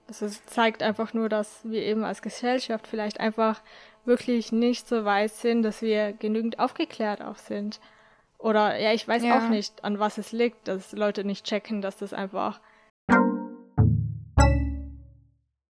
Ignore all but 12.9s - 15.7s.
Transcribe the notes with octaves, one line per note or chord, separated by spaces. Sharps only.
G3 A#3 B3 D4 A#4 C5
E2 A2 D3
C#2 A2 C#4 D4 B6 E7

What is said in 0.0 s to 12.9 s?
Also es zeigt einfach nur, dass wir eben als Gesellschaft vielleicht einfach wirklich nicht so weit sind, dass wir genügend aufgeklärt auch sind. Oder ja, ich weiß ja. auch nicht, an was es liegt, dass Leute nicht checken, dass das einfach